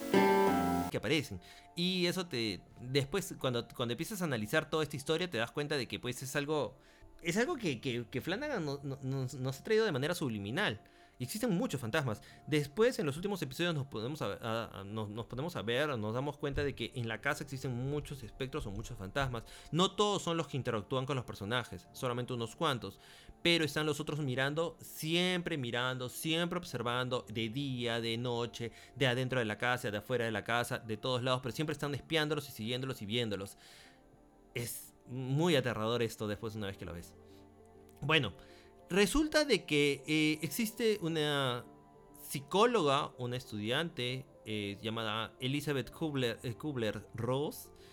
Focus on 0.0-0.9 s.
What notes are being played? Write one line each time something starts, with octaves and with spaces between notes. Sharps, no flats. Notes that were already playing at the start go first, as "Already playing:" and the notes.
Already playing: A#3 C#4 E4
G3 D4
F2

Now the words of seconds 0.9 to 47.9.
que aparecen. Y eso te después cuando cuando empiezas a analizar toda esta historia te das cuenta de que pues es algo es algo que, que, Flanagan nos ha traído de manera subliminal. Existen muchos fantasmas. Después, en los últimos episodios, nos podemos, a, nos, podemos a ver, nos damos cuenta de que en la casa existen muchos espectros o muchos fantasmas. No todos son los que interactúan con los personajes, solamente unos cuantos. Pero están los otros mirando, siempre mirando, siempre observando, de día, de noche, de adentro de la casa, de afuera de la casa, de todos lados, pero siempre están espiándolos y siguiéndolos y viéndolos. Es muy aterrador esto después una vez que lo ves. Bueno, Resulta de que eh, existe una psicóloga, una estudiante eh, llamada Elizabeth eh, Kubler-Ross,